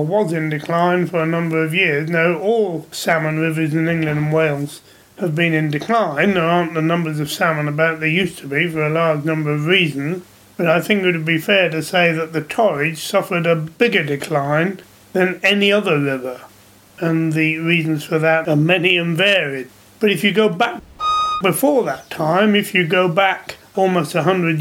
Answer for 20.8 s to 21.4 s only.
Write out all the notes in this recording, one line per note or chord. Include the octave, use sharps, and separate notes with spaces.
D#6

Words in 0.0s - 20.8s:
was in decline for a number of years. Now, all salmon rivers in England and Wales have been in decline. There aren't the numbers of salmon about there used to be for a large number of reasons. But I think it would be fair to say that the Torridge suffered a bigger decline than any other river. And the reasons for that are many and varied. But if you go back